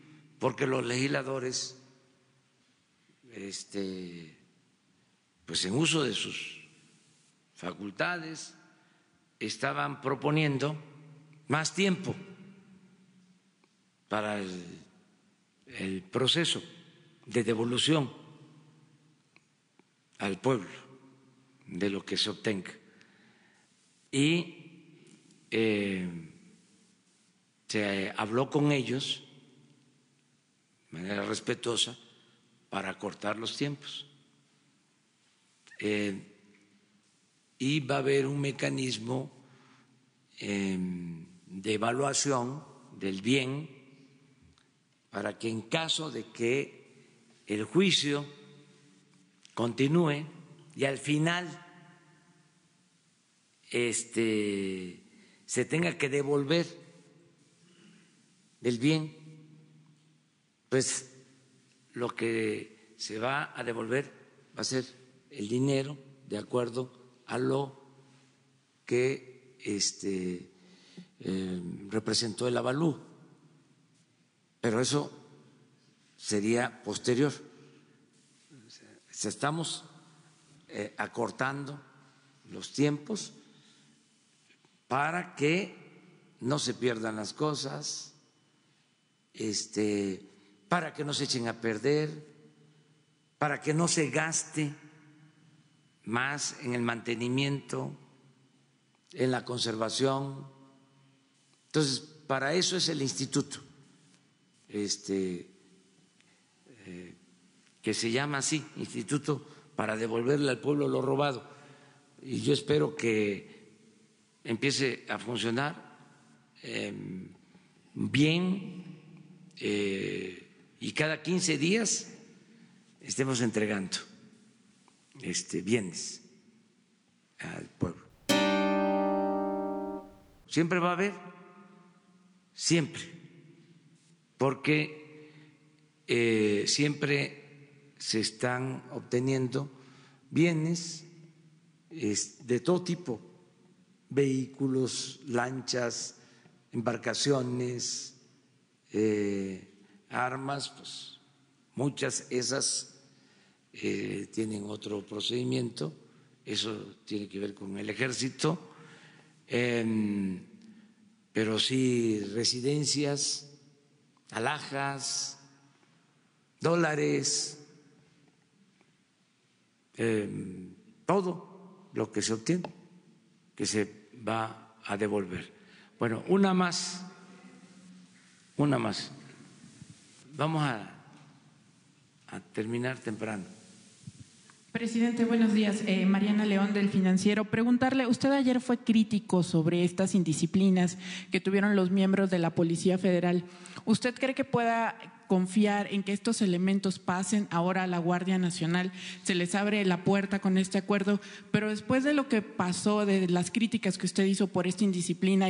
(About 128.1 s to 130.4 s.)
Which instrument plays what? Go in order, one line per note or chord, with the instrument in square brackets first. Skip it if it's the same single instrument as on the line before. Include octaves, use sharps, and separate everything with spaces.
[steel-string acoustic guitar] G3 D4 D#4 G4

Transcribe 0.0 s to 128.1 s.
porque los legisladores, este, pues en uso de sus facultades, estaban proponiendo más tiempo para el, proceso de devolución al pueblo de lo que se obtenga. Y eh, se habló con ellos de manera respetuosa para cortar los tiempos. Eh, y va a haber un mecanismo em, de evaluación del bien para que en caso de que el juicio continúe y al final este, se tenga que devolver el bien, pues lo que se va a devolver va a ser el dinero de acuerdo a lo que este, eh, representó el avalú. Pero eso sería posterior. Estamos eh, acortando los tiempos para que no se pierdan las cosas, este, para que no se echen a perder, para que no se gaste más en el mantenimiento, en la conservación. Entonces, para eso es el instituto, este, eh, que se llama así, Instituto para devolverle al pueblo lo robado. Y yo espero que empiece a funcionar em, bien eh, y cada 15 días estemos entregando este, bienes al pueblo.